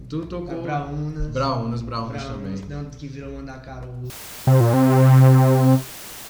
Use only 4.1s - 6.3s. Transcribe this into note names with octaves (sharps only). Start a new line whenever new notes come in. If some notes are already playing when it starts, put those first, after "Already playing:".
C3
A#2
C3